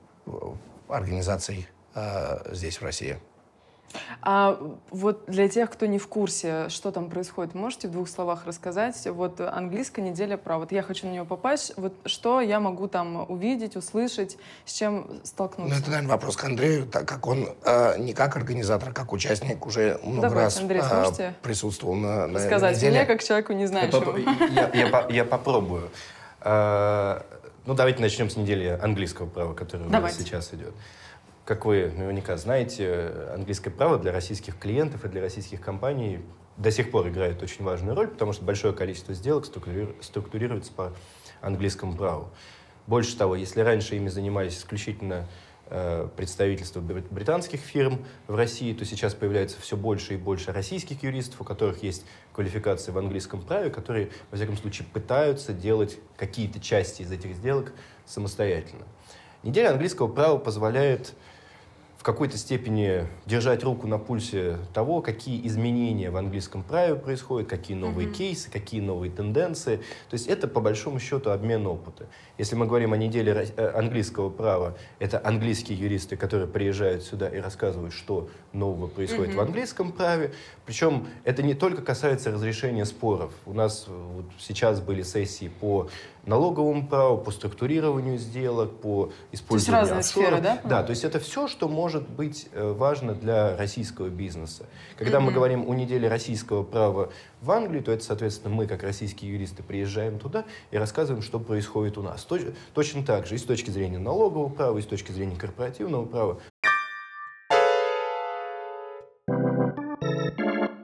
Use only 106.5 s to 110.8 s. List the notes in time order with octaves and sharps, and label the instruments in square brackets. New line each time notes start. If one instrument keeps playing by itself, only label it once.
[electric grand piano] D6 G6 A6 A#6 D7
G#4 A4 B4 C#5 F5 A5
[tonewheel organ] C3 E3 G3 B3 C4
D4
C#3 E3 A4 A#6
G#3 A3 D4 F4 C#5 F5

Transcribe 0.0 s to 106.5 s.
организаций здесь, в России. А вот для тех, кто не в курсе, что там происходит, можете в двух словах рассказать? Вот английская неделя права. Вот я хочу на нее попасть. Вот что я могу там увидеть, услышать, с чем столкнуться? Ну, это, наверное, вопрос к Андрею, так как он э, не как организатор, а как участник уже много Давайте, раз Андрей, э, присутствовал на, на Сказать неделе. мне, как человеку не знающему. Я, я, я, я попробую. Э, ну, давайте начнем с недели английского права, которое у нас сейчас идет. Как вы наверняка знаете, английское право для российских клиентов и для российских компаний до сих пор играет очень важную роль, потому что большое количество сделок структурируется по английскому праву. Больше того, если раньше ими занимались исключительно э, представительства британских фирм в России, то сейчас появляется все больше и больше российских юристов, у которых есть квалификация в английском праве, которые, во всяком случае, пытаются делать какие-то части из этих сделок самостоятельно. Неделя английского права позволяет в какой-то степени держать руку на пульсе того, какие изменения в английском праве происходят, какие новые mm-hmm. кейсы, какие новые тенденции. То есть это, по большому счету, обмен опыта. Если мы говорим о неделе э, английского права, это английские юристы, которые приезжают сюда и рассказывают, что нового происходит mm-hmm. в английском праве. Причем это не только касается разрешения споров. У нас э, вот сейчас были сессии по налоговому праву, по структурированию сделок, по использованию то есть разные сферы, да? Да, то есть это все, что может быть э, важно для российского бизнеса. Когда mm-hmm. мы говорим о неделе российского права в Англии, то это, соответственно, мы, как российские юристы, приезжаем туда и рассказываем, что происходит у нас. Точно так же и с точки зрения налогового права, и с точки зрения корпоративного права,